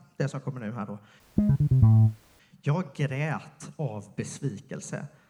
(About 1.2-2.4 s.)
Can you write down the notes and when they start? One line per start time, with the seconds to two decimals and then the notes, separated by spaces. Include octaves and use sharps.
1.38 G#3
1.49 C#3
1.60 D3
1.71 C3
1.82 A2